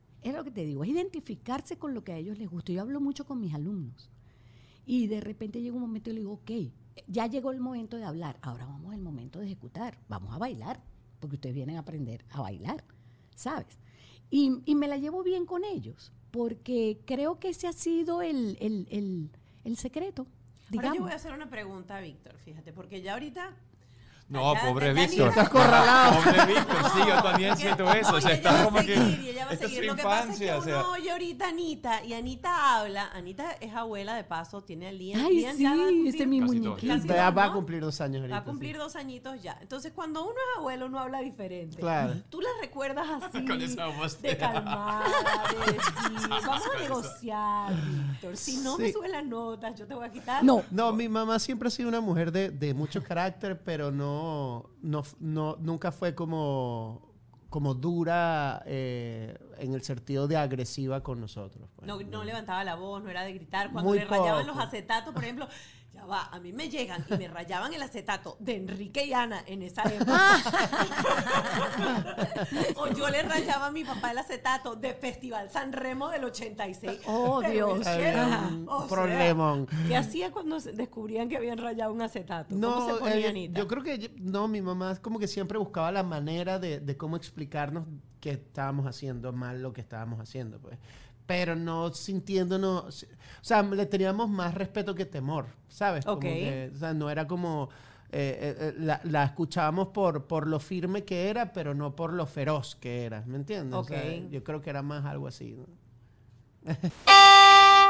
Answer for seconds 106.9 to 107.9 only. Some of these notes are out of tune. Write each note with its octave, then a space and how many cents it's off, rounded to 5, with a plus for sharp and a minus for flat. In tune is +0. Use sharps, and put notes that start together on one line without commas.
G4 +10